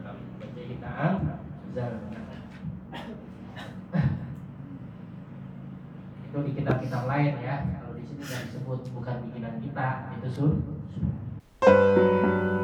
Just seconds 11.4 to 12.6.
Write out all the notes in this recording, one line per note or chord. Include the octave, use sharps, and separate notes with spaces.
C5
G2 B4
F#3
G2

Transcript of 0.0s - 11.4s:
Baca inna anzalnahu. Itu di kitab-kitab lain ya. Di sini nggak disebut bukan bikinan kita, itu sun.